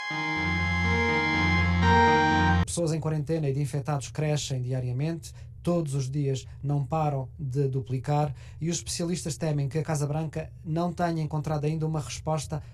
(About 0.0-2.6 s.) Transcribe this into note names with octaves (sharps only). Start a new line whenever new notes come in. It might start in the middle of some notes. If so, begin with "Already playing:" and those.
Already playing: G#5 C6
D#3
F2
F2
A#3
D#3
F2
F2
A#3 G5 A#5
D#3
F2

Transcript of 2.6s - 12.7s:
pessoas em quarentena e de infectados crescem diariamente, todos os dias não param de duplicar e os especialistas temem que a Casa Branca não tenha encontrado ainda uma resposta